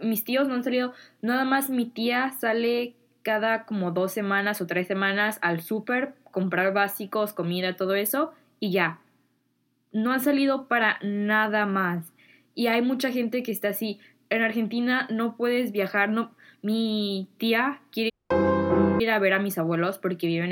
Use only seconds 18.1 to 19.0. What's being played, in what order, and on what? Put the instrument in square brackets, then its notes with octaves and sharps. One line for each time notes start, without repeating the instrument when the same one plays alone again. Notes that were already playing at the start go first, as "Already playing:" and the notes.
[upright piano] F#2 E3 G3 C5
F#2 E3 G3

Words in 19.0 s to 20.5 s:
ir a ver a mis abuelos porque viven